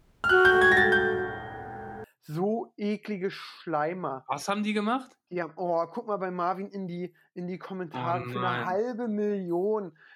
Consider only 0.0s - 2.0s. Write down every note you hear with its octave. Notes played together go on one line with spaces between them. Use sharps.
F6
F#4 F#6
G6
G#6
A#6
F#4 A6
G6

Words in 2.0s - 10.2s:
so eklige Schleimer. was haben die gemacht? Die haben, oh, guck mal bei Marvin in die, in die Kommentare Oh für eine halbe Million.